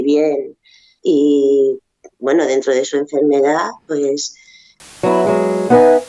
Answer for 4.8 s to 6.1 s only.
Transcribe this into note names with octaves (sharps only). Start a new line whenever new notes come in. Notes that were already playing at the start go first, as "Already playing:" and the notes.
F#3 B3 E4
F#3 G#3 G#4
B3 D#4 B4 C5 E5 G#5